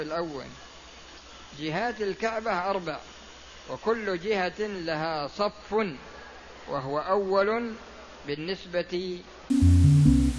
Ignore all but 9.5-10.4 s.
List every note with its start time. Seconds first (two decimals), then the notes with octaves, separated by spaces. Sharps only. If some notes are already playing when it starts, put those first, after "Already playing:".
Already playing: B3 C#4
9.62 F2
9.84 D3
10.05 C2 B3 C#4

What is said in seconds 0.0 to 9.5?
الأول؟ جهات الكعبة أربع وكل جهة لها صف وهو أول بالنسبة